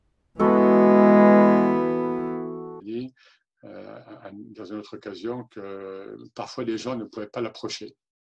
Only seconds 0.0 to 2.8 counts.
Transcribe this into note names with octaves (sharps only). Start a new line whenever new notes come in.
E3 G#3 B3 F#4 A4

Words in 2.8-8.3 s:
dit euh, dans une autre occasion, que parfois les gens ne pouvaient pas l'approcher,